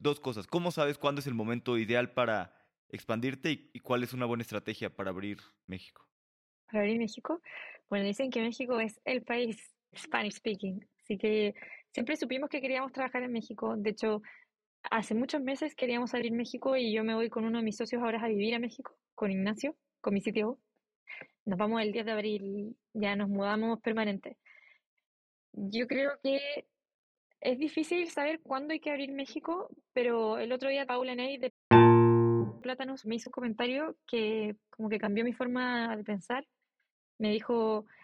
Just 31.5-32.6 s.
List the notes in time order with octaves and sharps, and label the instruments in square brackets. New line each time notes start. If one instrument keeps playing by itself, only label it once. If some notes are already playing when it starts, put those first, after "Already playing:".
[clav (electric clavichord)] A#2 A5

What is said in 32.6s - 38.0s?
Plátanos me hizo un comentario que como que cambió mi forma de pensar. Me dijo,